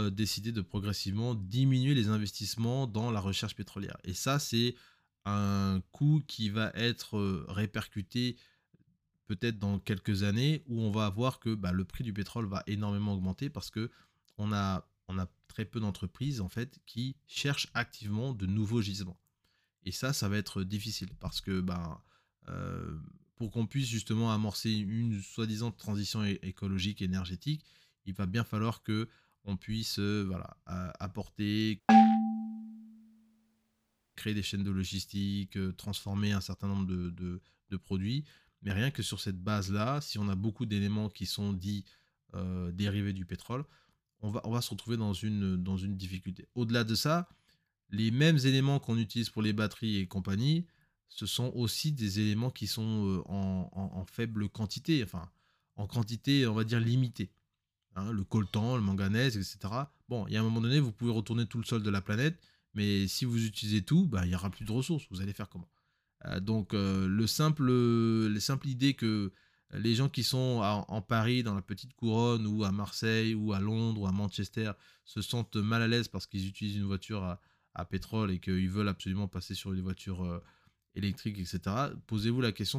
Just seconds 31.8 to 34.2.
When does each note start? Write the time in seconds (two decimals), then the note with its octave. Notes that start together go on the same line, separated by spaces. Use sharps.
31.89 A3 G5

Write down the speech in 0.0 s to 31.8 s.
décidé de progressivement diminuer les investissements dans la recherche pétrolière. Et ça, c'est un coût qui va être répercuté peut-être dans quelques années où on va voir que bah, le prix du pétrole va énormément augmenter parce que on a très peu d'entreprises en fait qui cherchent activement de nouveaux gisements. Et ça, ça va être difficile parce que ben, euh, pour qu'on puisse justement amorcer une soi-disant transition écologique énergétique, il va bien falloir que on puisse euh, apporter,